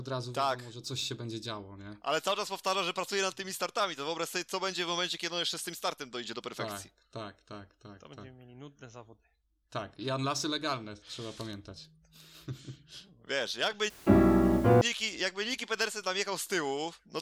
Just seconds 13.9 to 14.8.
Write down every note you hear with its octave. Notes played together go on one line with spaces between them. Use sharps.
B1 B2 G3 C#4 E4
A#2 F#3 B3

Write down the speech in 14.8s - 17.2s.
Niki, jakby Niki Pedersen tam jechał z tyłu, no